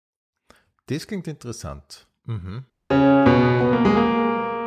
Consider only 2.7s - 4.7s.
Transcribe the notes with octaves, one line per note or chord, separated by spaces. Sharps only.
C#3 C#4
B2 B3
B3
A#3
G#3
A#3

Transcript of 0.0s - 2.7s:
Das klingt interessant. Mhm.